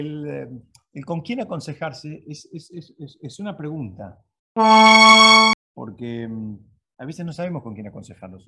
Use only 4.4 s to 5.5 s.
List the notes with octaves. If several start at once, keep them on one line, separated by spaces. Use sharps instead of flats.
A3 C#6